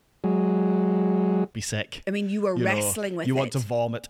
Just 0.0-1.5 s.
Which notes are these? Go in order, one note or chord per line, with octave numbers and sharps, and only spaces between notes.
F#3 G#3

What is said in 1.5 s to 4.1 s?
be sick. I mean, you were know, wrestling with You want to vomit.